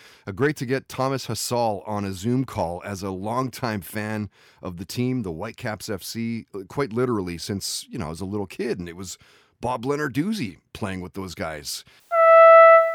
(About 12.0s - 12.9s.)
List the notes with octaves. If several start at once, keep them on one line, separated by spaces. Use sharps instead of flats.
E5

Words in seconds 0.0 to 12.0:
Uh, great to get Thomas Hasal on a Zoom call as a longtime fan of the team, the Whitecaps FC, quite literally since, you know, I was a little kid and it was Bob Lenarduzzi playing with those guys.